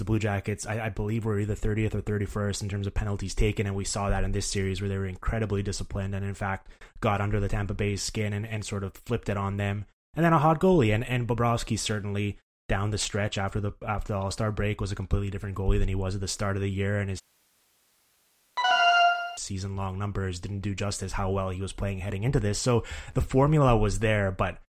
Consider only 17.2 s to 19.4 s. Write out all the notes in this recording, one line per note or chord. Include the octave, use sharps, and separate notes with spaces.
B5
F#5
F5